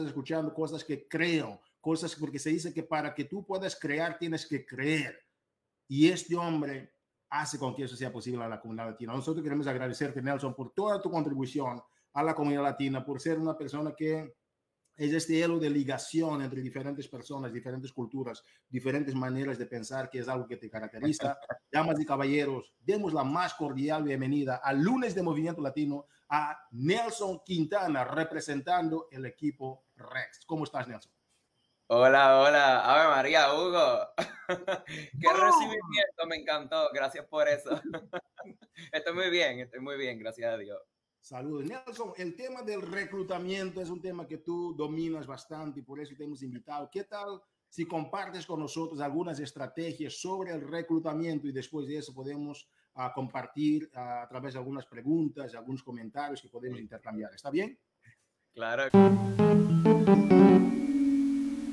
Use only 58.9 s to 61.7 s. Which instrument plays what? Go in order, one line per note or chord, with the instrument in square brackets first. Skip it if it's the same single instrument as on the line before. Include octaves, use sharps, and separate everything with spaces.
[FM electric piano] A2 [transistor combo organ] G3
[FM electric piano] A2
G3
[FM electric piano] E3 [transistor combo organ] G#3
[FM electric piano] E3
E3
[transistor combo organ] A3 [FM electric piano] D4
[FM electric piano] G#3
[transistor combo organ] G3
[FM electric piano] D4
[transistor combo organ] F#3 [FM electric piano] C#4
[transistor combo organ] G3
[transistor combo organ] F#3 [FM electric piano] A#3